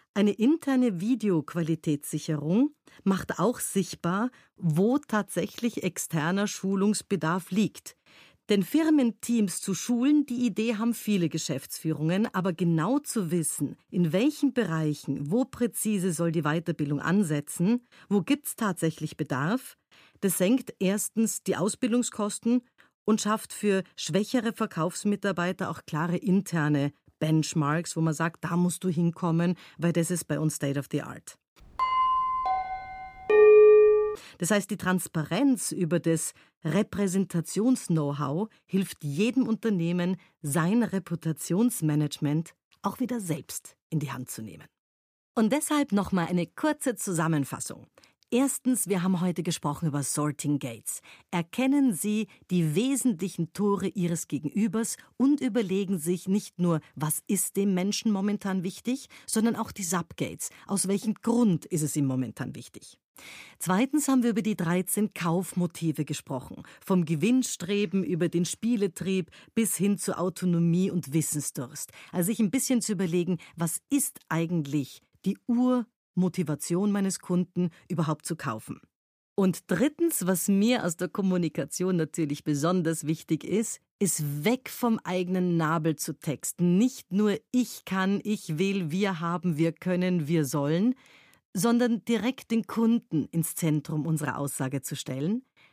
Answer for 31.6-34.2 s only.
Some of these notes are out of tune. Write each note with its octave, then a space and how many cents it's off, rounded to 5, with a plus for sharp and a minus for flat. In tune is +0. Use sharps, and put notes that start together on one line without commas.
C6 -25
F#5 +35
G#4 +35